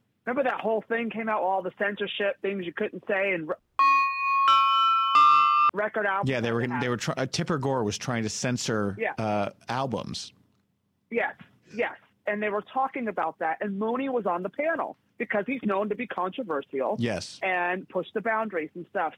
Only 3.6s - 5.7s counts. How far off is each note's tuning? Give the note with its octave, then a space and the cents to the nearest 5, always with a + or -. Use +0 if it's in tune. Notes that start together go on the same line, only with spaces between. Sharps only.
C#6 -20
E6 +25
D6 +25